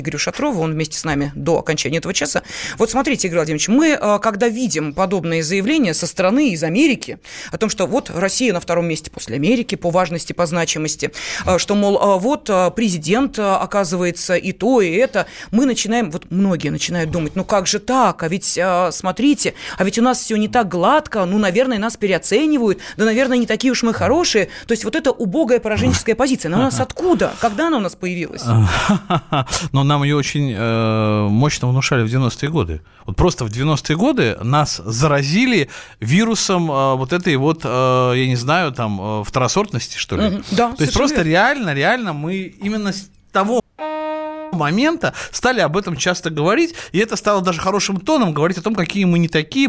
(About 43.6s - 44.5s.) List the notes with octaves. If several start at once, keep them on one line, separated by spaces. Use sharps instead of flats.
D#4